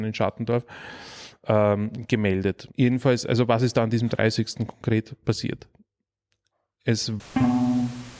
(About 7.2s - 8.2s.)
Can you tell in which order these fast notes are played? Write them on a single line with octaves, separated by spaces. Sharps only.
C4 B2 B3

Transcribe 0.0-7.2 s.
in Schattendorf ähm, gemeldet. Jedenfalls, also was ist da an diesem 30. konkret passiert? Es